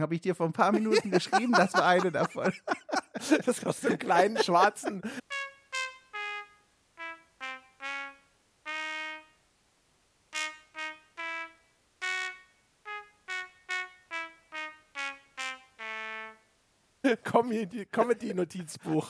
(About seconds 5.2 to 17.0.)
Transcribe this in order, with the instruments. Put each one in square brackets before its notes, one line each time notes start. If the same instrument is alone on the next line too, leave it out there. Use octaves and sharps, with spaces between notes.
[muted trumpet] C#5
C5
G#4
E4
C4
C#4
D#4
D#4
D#4
E4
F#4
G#4
F#4
F#4
E4
D#4
C#4
C4
A3